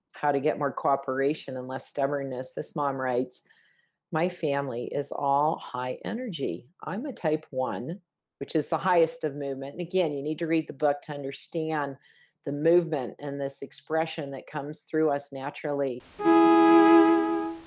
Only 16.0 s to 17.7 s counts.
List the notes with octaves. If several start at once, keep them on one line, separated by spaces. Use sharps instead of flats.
E4 G#4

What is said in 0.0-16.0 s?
how to get more cooperation and less stubbornness, this mom writes, My family is all high energy. I'm a type one, which is the highest of movement. And again, you need to read the book to understand the movement and this expression that comes through us naturally.